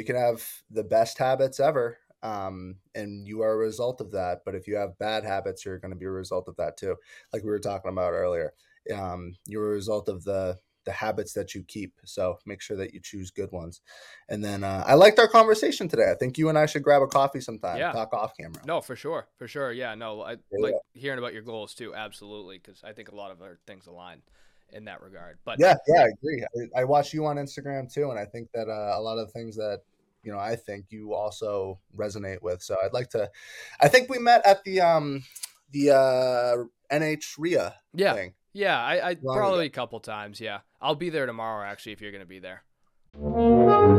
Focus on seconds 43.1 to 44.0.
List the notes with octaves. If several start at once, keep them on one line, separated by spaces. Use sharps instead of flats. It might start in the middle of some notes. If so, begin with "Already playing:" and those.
D2
A#3
B2
G#4
G2